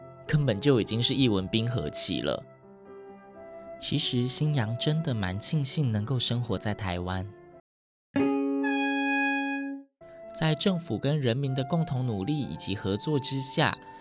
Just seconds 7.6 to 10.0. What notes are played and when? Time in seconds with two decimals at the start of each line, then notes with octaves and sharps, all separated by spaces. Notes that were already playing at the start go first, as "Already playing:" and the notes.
8.16 C#4 G#4
8.65 G#5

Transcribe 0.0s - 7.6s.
根本就已经是译文冰河期了。其实星洋真的蛮庆幸能够生活在台湾，